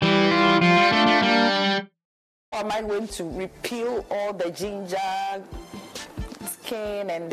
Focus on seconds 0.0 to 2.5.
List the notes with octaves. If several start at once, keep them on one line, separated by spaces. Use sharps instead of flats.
E3 G3
F4
F3 F4
G3
A3 D4
A3
G3 A#3